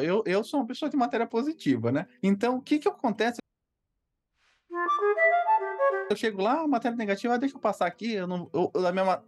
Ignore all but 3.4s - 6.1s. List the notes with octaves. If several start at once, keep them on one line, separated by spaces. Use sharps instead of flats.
F4
D6
G#4
E5
F5
A5
G4
C#5
G4